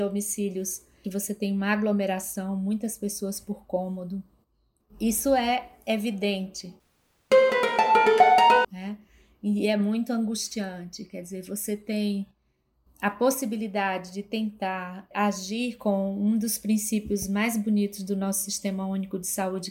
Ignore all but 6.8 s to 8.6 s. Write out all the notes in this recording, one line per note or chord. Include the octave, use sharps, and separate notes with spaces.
C5
B4
A#4
A5
A#4
A4
F#5
A#5
B4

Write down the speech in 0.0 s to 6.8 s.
domicílios que você tem uma aglomeração, muitas pessoas por cômodo. Isso é evidente,